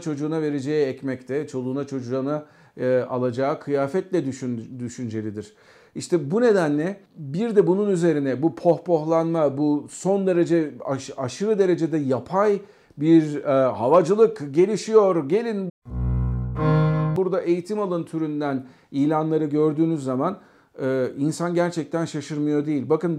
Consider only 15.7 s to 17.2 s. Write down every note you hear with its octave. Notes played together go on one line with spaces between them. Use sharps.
B1
D#3 C4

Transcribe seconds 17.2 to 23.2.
burada eğitim alın türünden ilanları gördüğünüz zaman e, insan gerçekten şaşırmıyor değil. Bakın